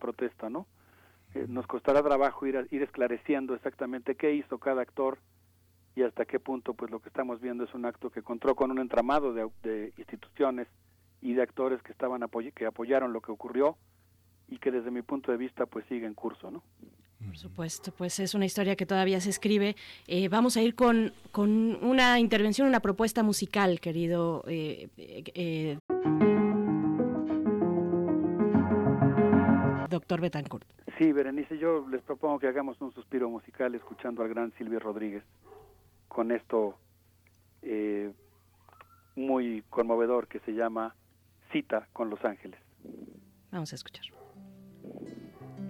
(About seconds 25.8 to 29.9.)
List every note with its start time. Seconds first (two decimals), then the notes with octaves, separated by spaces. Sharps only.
25.90 F#4
26.05 D#3
26.21 G#3
26.37 G#3
26.52 G#3
26.67 D#3
26.83 D#3
26.99 B3
27.15 D#4
27.30 D#4
27.46 G#3
27.61 F3
27.77 F3
27.92 F3
28.08 D#4
28.23 F3
28.39 G#3
28.54 F#2
28.70 G#3
28.86 C#3
29.01 C#3
29.17 G#3
29.33 F#2
29.48 F#2
29.64 C#3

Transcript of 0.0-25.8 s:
protesta, ¿no? Eh, nos costará trabajo ir ir esclareciendo exactamente qué hizo cada actor y hasta qué punto pues lo que estamos viendo es un acto que contó con un entramado de, de instituciones y de actores que estaban que apoyaron lo que ocurrió y que desde mi punto de vista pues sigue en curso, ¿no? Por supuesto, pues es una historia que todavía se escribe. Eh, vamos a ir con, con, una intervención, una propuesta musical, querido eh, eh,